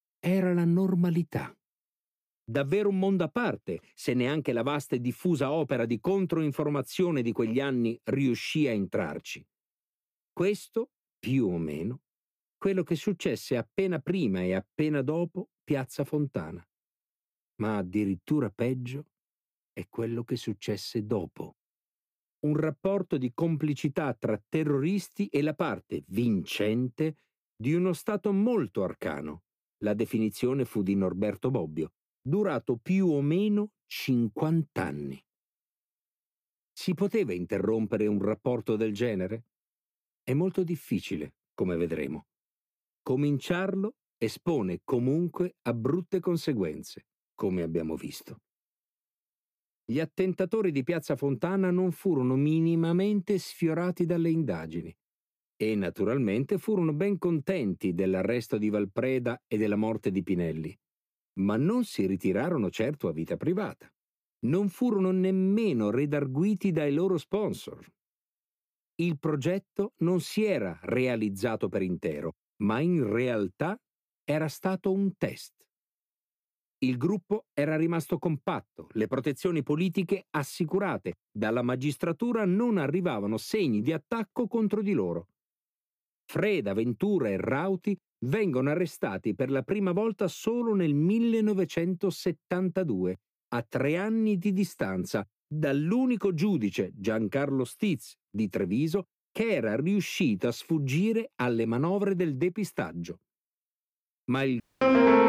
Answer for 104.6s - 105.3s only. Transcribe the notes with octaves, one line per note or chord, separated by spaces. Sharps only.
C4
A#3
A3